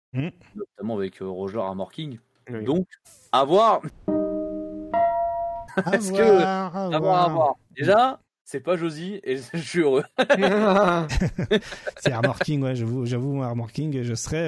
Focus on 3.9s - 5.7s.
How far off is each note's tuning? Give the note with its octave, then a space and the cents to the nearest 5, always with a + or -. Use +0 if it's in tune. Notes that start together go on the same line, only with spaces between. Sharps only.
G3 +0 D#4 +0 D#5 +0
F5 -40 A#5 +30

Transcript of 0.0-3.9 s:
mm. notamment avec Roger Donc, à voir.